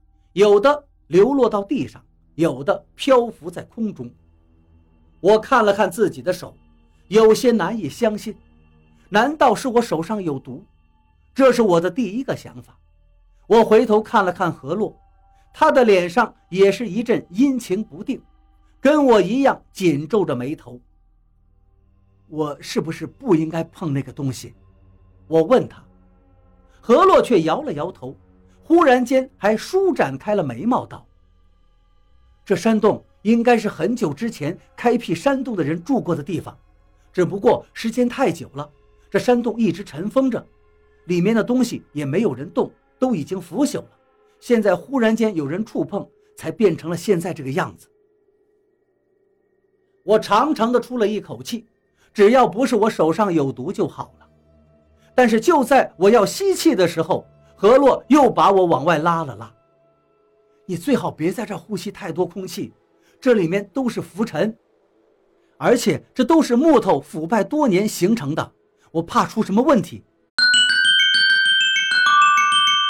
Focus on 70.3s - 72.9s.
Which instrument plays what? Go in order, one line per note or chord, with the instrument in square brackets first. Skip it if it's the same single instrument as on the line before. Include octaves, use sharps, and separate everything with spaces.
[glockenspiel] F#6
F#7
G6
G7
C#7
G6
G6
G7
E7
C#7
F#6
D6
E7
C#7
G7
C#7